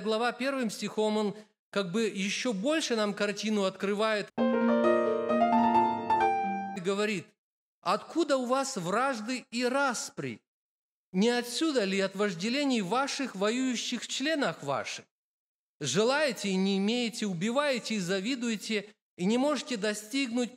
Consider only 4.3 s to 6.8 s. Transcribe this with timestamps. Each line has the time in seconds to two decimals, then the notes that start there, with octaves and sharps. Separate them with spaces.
4.38 A#3 C5
4.53 A#4
4.61 A#3
4.68 D5
4.84 F4 D#5
5.06 A4
5.29 A#3 D#5
5.40 F5
5.52 A#3 A5
5.58 A#5
5.63 A5
5.74 F4 A5
5.97 A4
6.10 A5
6.20 A4 G5
6.44 G3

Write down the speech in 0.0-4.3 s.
глава первым стихом он как бы еще больше нам картину открывает